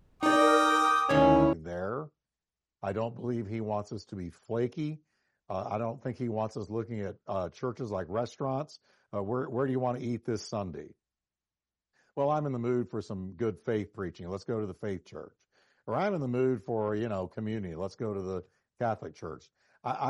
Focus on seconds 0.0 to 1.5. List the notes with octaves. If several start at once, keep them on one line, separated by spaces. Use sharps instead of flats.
D#4 A#4 D5 G5 D6 D#6 A#6
D2 D#3 C#4 E4 G#5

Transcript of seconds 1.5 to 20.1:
there. I don't believe he wants us to be flaky. Uh, I don't think he wants us looking at uh, churches like restaurants. Uh, where where do you want to eat this Sunday? well, I'm in the mood for some good faith preaching. Let's go to the faith church. Or I'm in the mood for, you know, community. Let's go to the Catholic church. I,